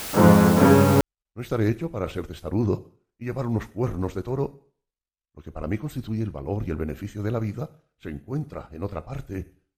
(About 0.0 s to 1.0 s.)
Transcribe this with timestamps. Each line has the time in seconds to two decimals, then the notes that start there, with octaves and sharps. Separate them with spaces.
0.15 F2 G#2
0.55 G2 C#3